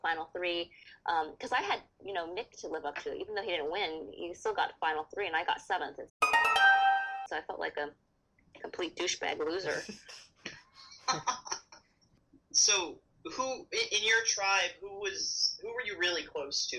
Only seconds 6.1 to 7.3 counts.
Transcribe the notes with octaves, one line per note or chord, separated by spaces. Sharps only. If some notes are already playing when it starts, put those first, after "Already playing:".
D#6
A#5
E6
G5